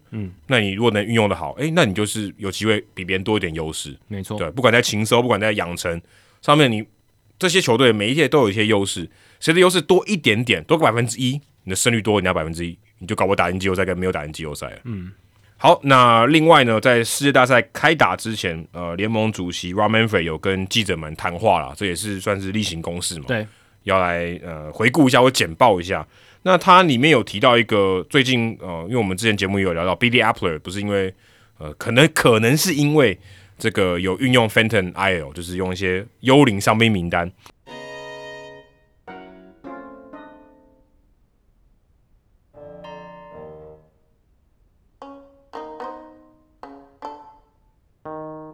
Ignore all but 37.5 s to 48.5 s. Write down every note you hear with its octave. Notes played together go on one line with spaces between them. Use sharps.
C#3 B3 G#4 D#5 A#5
F#3 C#4 E4 A#4 F#5
A3 C4 C#4 F4
D4 D#5
F2 D3
D5 A#5 C6
D#2 D#3
C#4
D#3 A#3 D#4
B3 D#4 C5
C#3
D4 A4
D#3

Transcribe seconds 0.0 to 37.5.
嗯，那你如果能运用的好，诶、那你就是有机会比别人多一点优势。没错，对，不管在勤收，不管在养成上面，你这些球队每一届都有一些优势，谁的优势多一点点，多个百分之一，你的胜率多人家百分之一，你就搞不打进季后赛跟没有打进季后赛了。嗯，好，那另外呢，在世界大赛开打之前，呃，联盟主席 Ron Manfred 有跟记者们谈话了，这也是算是例行公事嘛。对，要来呃回顾一下或简报一下。那它里面有提到一个最近呃，因为我们之前节目也有聊到 Billy Appler，不是因为 呃，可能可能是因为 这个有运用 Fenton IL，就是用一些幽灵伤兵名单